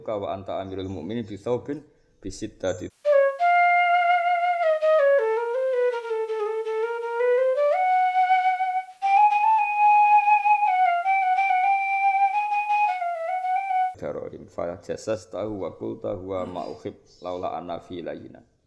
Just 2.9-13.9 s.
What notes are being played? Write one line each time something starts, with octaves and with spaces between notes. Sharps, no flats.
D5
C#5
F5
D#5
D#5
C#5
A4
A#4
C5
B4
A#4
A#4
A4
A4
G#4
A4
A4
A#4
A#4
B4
C5
D5
F#5
G5
G#5
G#5
A5
G#5
F#5
F5
G5
F#5
G5
F#5
G5
G#5
G#5
G#5
F#5
F5
E5
F#5
F#5
G5
F#5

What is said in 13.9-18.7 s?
darahim fajasas tahu wa qul tahu wa ma uhib laula anna fi layina.